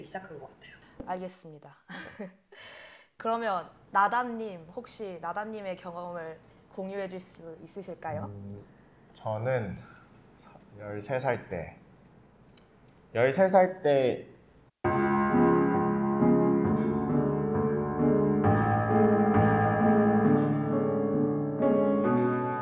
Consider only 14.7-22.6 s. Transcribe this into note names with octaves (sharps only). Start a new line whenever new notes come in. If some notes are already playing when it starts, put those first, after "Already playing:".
C#2
C#3 F3 G#3
C#2
C#3 F3 G#3
D2
D3 G#3
D2
D3 G#3
A1
A2 G#3
A1
A2 G#3
D3
G#3 C#4
D3
G#3 C#4
B2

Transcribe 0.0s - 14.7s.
시작한 것 같아요. 알겠습니다. 그러면 나다님 혹시 나다님의 경험을 공유해 줄수 있으실까요? 음, 저는 13살 때 13살 때